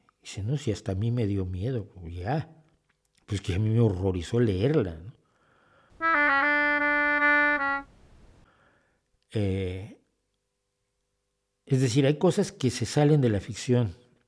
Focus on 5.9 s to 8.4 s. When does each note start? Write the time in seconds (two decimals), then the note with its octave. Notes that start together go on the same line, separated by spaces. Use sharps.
6.02 E4
6.15 D4
6.29 C#4
6.42 D4
6.80 D4
7.20 D4
7.58 C#4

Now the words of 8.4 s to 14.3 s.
Eh, es decir, hay cosas que se salen de la ficción